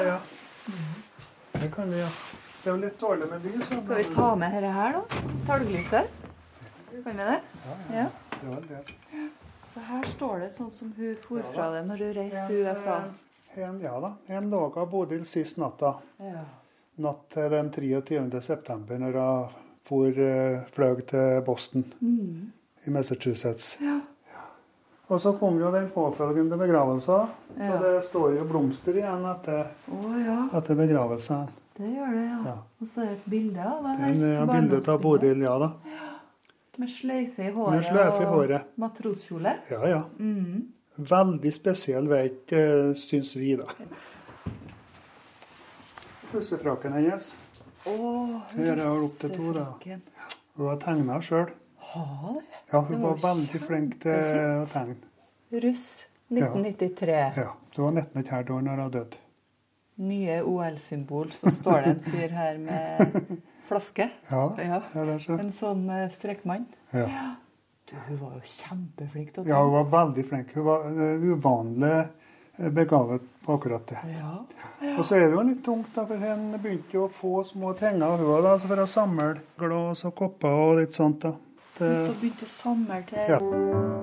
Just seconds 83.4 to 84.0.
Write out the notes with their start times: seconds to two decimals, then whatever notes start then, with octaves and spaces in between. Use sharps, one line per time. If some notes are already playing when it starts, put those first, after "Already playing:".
Already playing: G3
83.51 D4 G4
83.72 A2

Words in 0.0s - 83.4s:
ja. Det kan vi, ja. Det er jo litt dårlig med lys. Skal vi ta med dette her, da? Talglyset? Kan vi det? Ja. ja. Det var det. Så her står det sånn som hun for fra det når hun reiste til USA. En, ja da. En lå av Bodil sist natta. Ja. Natt til den 23. september, når hun for, eh, fløy til Boston Mm. i Massachusetts. Ja. Og så kom jo den påfølgende begravelsen. Ja. Og det står jo blomster igjen etter, oh, ja, etter begravelsen. Det gjør det, ja. Ja. Og så er det et bilde av det her. er bildet av. Bodil, ja da. Med sløyfe i håret Med sløyfe i håret. og matroskjole. Ja, ja. Mm. Veldig spesiell veit, syns vi, da. Pussefrakken hennes. Her er hun opp til to, da. Hun har tegna sjøl. Ja, hun var veldig flink til å tegne. Russ 1993. Ja, Det var 19,5 år når hun døde. Nye OL-symbol. Så står det en fyr her med flaske. Ja, Ja. ja, er så. En sånn strekmann. strekkmann. Ja. Du, hun var jo kjempeflink til å ja, hun var veldig flink. Hun var eh, uvanlig eh, begavet på akkurat det. Ja. Og så er det jo litt tungt, da, for hun begynte jo å få små ting av hun altså for å samle glass og kopper og litt sånt. da. Hun begynte å samle til Ja.